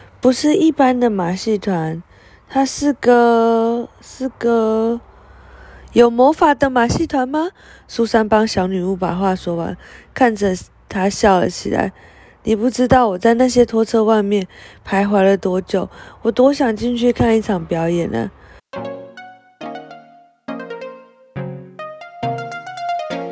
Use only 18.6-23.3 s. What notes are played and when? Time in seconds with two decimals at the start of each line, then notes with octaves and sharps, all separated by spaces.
18.73 A#2 F#3 C#4 C5
18.85 C#5
19.17 F#5
19.61 D#3 A#3 C#4 D#5
19.75 F#5
19.91 F5
20.48 F3 A#3 C#4 D#5
20.59 C5
20.70 A#4
20.81 C5
21.36 C#3 F#3 C4
21.79 D#5
22.01 F5
22.23 C3 D#3 A#3 F5
22.38 F5
22.52 F5
22.67 F#5
22.77 F5
22.89 F5
22.99 D#5
23.10 F3 A#3 C#4 F5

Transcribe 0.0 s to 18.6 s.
不是一般的马戏团，它是个是个有魔法的马戏团吗？”苏珊帮小女巫把话说完，看着他笑了起来。你不知道我在那些拖车外面徘徊了多久，我多想进去看一场表演呢。